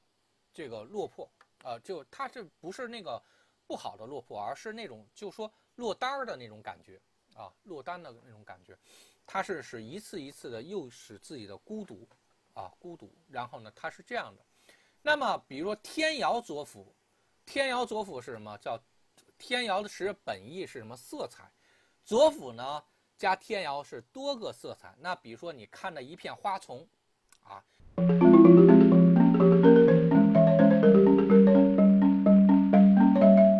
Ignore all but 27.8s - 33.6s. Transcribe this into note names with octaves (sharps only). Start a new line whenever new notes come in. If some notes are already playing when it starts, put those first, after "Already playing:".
F3
G#4
G#3 C4 F4
E4
F3 F4
G4
G#3 C4 G#4
G#4
F3
A#3 C#4
G#4
F3 G4
G#4
A#3 C#4 A#4
A#4
E3 C5
G#3 C#4
E3 E5
C#5
G#3 C#4 C5
C5
G3 A#4
G4
C#4
G#4
G3 A#4
C#5
C#4
G3
C#4
G3
C#4
G3 F5
A#3 C#4
C#5
G3 E5
E5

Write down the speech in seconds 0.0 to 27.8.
这个落魄啊，就他这不是那个不好的落魄，而是那种就说落单儿的那种感觉啊，落单的那种感觉，他是使一次一次的又使自己的孤独啊孤独。然后呢，他是这样的。那么比如说天姚左辅，天姚左辅是什么？叫天姚的石本意是什么？色彩，左辅呢加天姚是多个色彩。那比如说你看到一片花丛，啊，